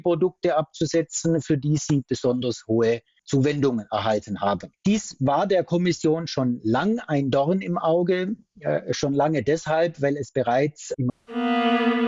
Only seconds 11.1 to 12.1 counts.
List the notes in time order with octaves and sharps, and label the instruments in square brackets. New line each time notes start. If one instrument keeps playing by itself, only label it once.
[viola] A#3 B3